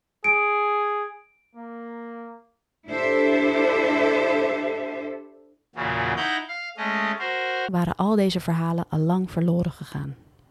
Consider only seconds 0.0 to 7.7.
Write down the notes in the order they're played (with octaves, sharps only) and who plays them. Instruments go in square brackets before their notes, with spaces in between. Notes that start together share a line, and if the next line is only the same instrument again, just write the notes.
[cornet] G#4 [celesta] D7
[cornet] A#3
[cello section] D4 E4 G4 A4 C5 E5
[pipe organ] E2 A#2 C#3 E3 F#3
D#4 E4 F#5 A#5 G6
F5
G#3 A3 C#4 D#5
F#4 A#4 C5